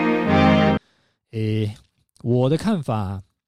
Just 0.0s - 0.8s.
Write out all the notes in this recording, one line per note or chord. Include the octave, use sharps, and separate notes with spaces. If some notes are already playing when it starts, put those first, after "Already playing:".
Already playing: F3 A#3 D#4
F2 D#3 G#3 C4 G4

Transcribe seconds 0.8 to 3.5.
诶，我的看法